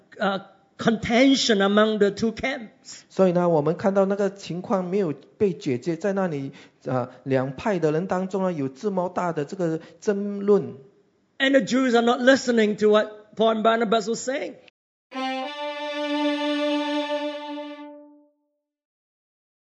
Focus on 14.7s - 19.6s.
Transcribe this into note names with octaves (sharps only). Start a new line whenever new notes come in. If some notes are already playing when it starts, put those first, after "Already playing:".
C4
D4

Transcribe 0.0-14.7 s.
uh, contention among the two camps. 所以呢，我们看到那个情况没有被解决，在那里啊、两派的人当中呢，有这么大的这个争论。And the Jews are not listening to what Paul and Barnabas were saying.